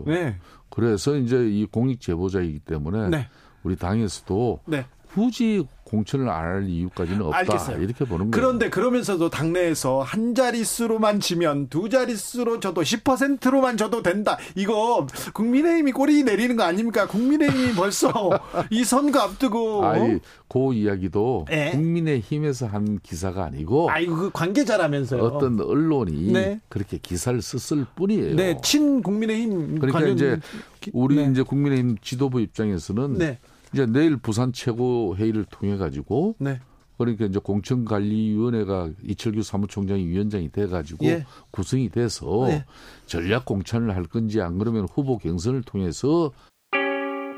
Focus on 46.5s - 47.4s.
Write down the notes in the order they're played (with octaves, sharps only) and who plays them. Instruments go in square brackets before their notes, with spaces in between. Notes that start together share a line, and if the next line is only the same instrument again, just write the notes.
[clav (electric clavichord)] C#4 G4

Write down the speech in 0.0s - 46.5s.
네. 그래서 이제 이 공익 제보자이기 때문에 네. 우리 당에서도 네. 굳이 공천을 안 할 이유까지는 없다. 알겠어요. 이렇게 보는 거예요. 그런데 그러면서도 당내에서 한 자릿수로만 지면 두 자릿수로 저도 10%로만 줘도 된다. 이거 국민의힘이 꼬리 내리는 거 아닙니까? 국민의힘이 벌써 이 선거 앞두고 아니, 그 이야기도 네. 국민의힘에서 한 기사가 아니고 아이고 그 관계자라면서요. 어떤 언론이 네. 그렇게 기사를 썼을 뿐이에요. 네, 친 국민의힘 그러니까 관련... 이제 우리 네. 이제 국민의힘 지도부 입장에서는 네. 이제 내일 부산 최고 회의를 통해 가지고 네. 그러니까 이제 공천관리위원회가 이철규 사무총장이 위원장이 돼 가지고 예. 구성이 돼서 예. 전략 공천을 할 건지 안 그러면 후보 경선을 통해서